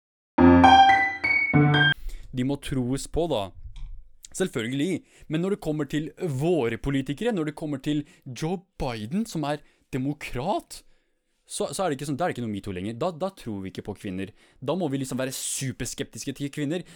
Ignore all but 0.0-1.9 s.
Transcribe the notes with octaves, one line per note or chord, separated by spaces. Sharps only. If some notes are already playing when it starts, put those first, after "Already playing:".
F2
G5
B6
C#7
D3
G6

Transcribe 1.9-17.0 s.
de må troes på, da. Selvfølgelig. Men når det kommer til våre politikere, når det kommer til Joe Biden, som er demokrat, så, så er det ikke sånn, da er det ikke noe metoo lenger. Da, da, tror vi ikke på kvinner. Da må vi liksom være superskeptiske til kvinner.